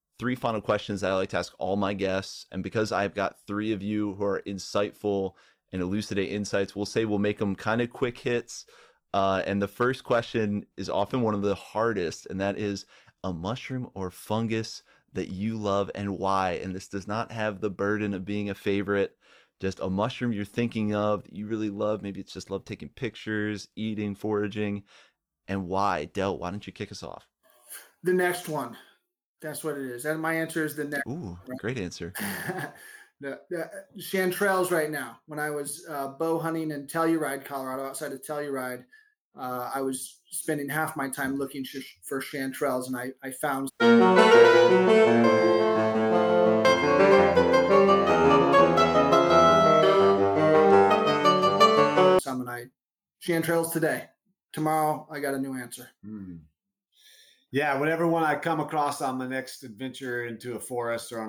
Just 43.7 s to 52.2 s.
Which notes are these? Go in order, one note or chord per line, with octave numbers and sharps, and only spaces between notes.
A#2 A#4
F#3
A3 B4
A#2 A#4
B4
A#2
F#3
A3
A#2
A2 C5
F3
A3
A2
A2
F3
A3
A2
F2 C5
D3
C#5
G3
C5
F2
F2 B4
D3 C5
G3 C#5
F2 D5
E2 D#5
C#3
D5
F3
C#5
E2
E2 E5
C#3 D#5
F3 E5
E2 E5
G2
D#3
G3
G2
G2
D#3
G3
G2
A3 D#5
D3 D#5
F#3 D5
G2 D5
A3 D5
D3 C#5
F#3 B4